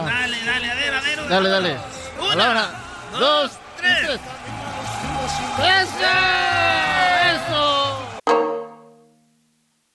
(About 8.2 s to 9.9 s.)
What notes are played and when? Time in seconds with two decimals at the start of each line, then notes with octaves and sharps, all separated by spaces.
8.27 D#3 A#3 C#5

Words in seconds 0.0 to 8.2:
Dale, dale, a ver, a ver. Dale, dale. Una, dos, tres. ¡Eso! ¡Eso!